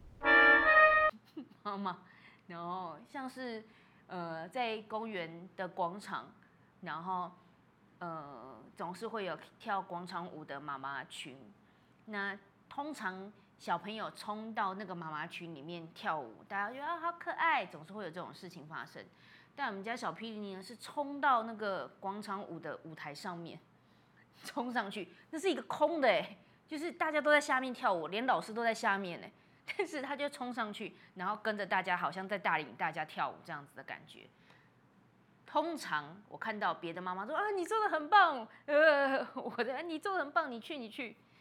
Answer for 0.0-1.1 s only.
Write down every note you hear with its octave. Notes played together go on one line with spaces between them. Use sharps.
C#4 D4 E4 A#4 D5
D#5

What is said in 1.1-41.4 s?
妈妈。然后像是呃，在公园的广场，然后呃，总是会有跳广场舞的妈妈群。那通常小朋友冲到那个妈妈群里面跳舞，大家觉得啊好可爱，总是会有这种事情发生。但我们家小霹雳呢，是冲到那个广场舞的舞台上面，冲上去，那是一个空的哎，就是大家都在下面跳舞，连老师都在下面哎，但是他就冲上去，然后跟着大家，好像在带领大家跳舞这样子的感觉。通常我看到别的妈妈说啊，你做的很棒，呃，我的你做的很棒，你去你去。